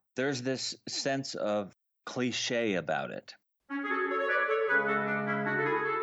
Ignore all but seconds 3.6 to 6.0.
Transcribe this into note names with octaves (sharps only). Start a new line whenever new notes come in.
C#4
G#4
F#4 A4
A4 C#5
C#5
B4 D5
A4 C#5
C#3 G#3 C#4 G#4 B4
F#4 A4
D4
C#4 E4
D4 F#4
A4
E4 G#4
F#4 A4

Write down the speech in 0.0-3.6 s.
there's this sense of cliche about it.